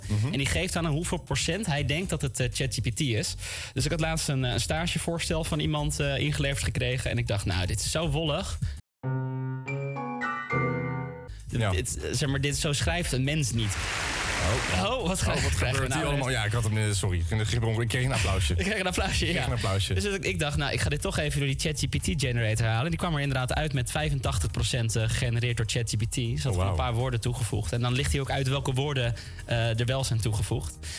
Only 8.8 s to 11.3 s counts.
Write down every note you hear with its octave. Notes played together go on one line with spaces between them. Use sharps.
C3
C#3 D7
B3 G#5 C#6
D6 E6 F#6 A#6 B6
E2 C3 A#4 D6 C7